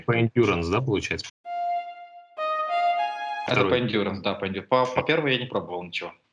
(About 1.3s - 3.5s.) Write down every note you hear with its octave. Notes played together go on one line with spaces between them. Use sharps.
F5
D#5
F5
G#5